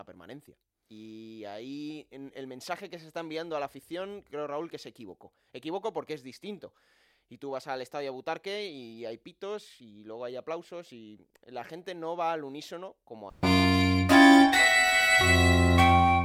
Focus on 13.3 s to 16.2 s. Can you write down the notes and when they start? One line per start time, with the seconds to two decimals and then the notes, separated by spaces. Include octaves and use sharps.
13.43 F#2 F4 D7
14.09 C#4 E4 F4 D#5 G5 A6
14.53 E5 F#5 A#6 B6
15.21 F2 F#4
15.78 G5 C#6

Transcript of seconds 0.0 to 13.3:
permanencia. Y ahí el mensaje que se está enviando a la afición, creo Raúl que se equivocó. Equivoco porque es distinto y tú vas al estadio Butarque y hay pitos y luego hay aplausos y la gente no va al unísono, como